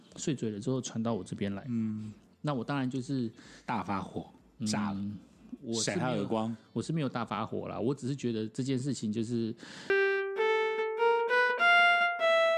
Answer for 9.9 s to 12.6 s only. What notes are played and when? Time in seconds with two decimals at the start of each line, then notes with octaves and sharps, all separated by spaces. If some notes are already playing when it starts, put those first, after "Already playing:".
Already playing: G4
10.36 A4
10.98 A#4
11.29 B4
11.59 F5
12.20 E5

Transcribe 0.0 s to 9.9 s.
碎嘴了之后传到我这边来，嗯，那我当然就是大发火，炸了。我是没有，我是没有大发火啦，我只是觉得这件事情就是，